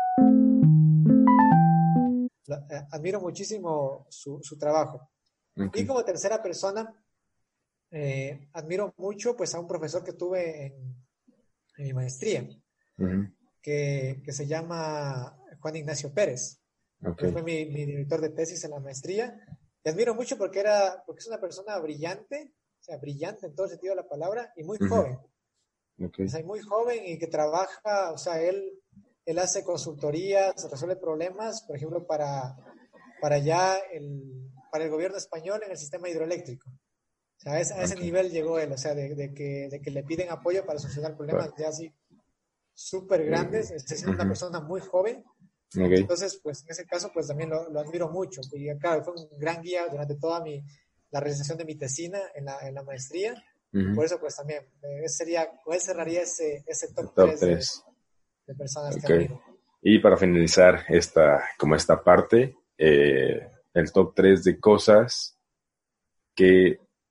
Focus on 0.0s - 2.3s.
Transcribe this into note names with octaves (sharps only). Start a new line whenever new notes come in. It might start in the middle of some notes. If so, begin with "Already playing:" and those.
Already playing: F#5
A3 C4
D#3
A3 C4
B5
A5
E3 G5
B3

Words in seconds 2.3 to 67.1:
eh, admiro muchísimo su, su trabajo. Y como tercera persona, eh, admiro mucho pues a un profesor que tuve en, mi maestría, que, que, se llama Juan Ignacio Pérez. Que fue mi, mi, director de tesis en la maestría. Y admiro mucho porque, era, porque es una persona brillante, o sea, brillante en todo sentido de la palabra, y muy joven. O sea, muy joven y que trabaja, o sea, él, él hace consultorías, resuelve problemas, por ejemplo, para, para ya el, para el gobierno español en el sistema hidroeléctrico. O sea, a ese, nivel llegó él, o sea, de, que, de, que, le piden apoyo para solucionar problemas ya así súper grandes. Es una persona muy joven. Entonces, pues en ese caso, pues también lo, admiro mucho. Y claro, fue un gran guía durante toda mi, la realización de mi tesina en la, en la maestría. Por eso, pues también, eh, sería, él cerraría ese, ese top, 3, De, personas que admiro. Y para finalizar esta, como esta parte, eh, el top 3 de cosas que